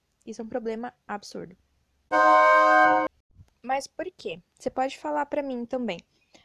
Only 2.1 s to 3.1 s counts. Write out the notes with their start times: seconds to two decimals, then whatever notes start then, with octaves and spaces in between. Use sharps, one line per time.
2.12 D#4 C5 F#5